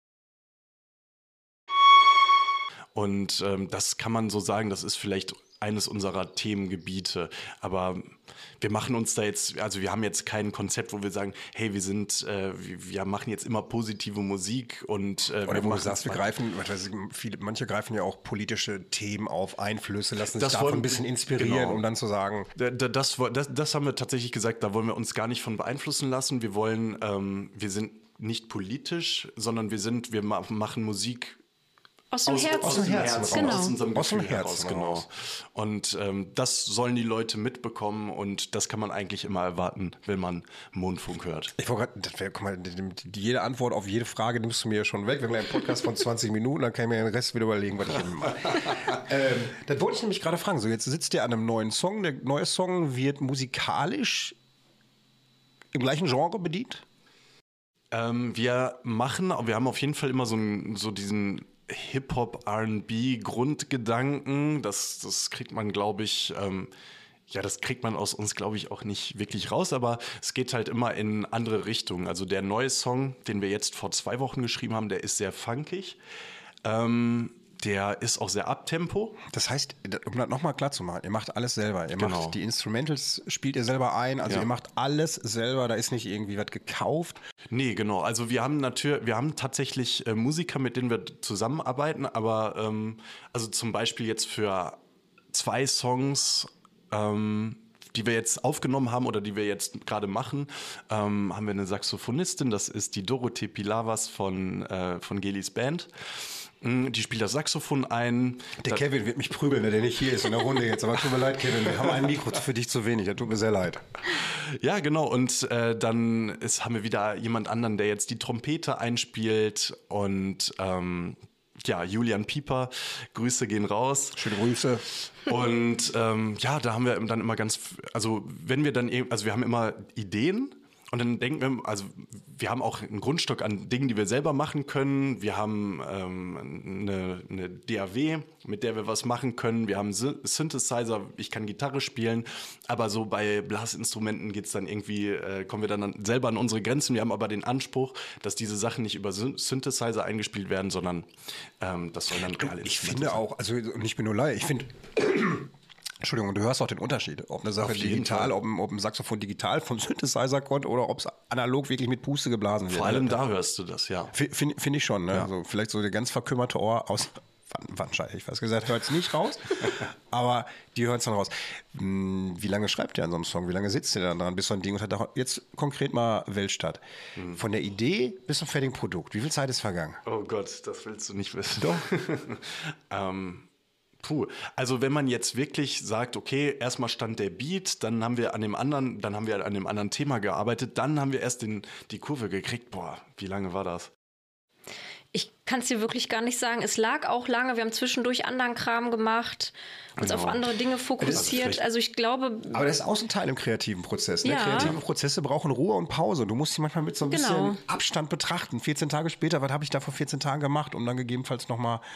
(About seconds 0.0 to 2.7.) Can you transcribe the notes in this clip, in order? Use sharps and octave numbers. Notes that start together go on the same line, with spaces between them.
C#6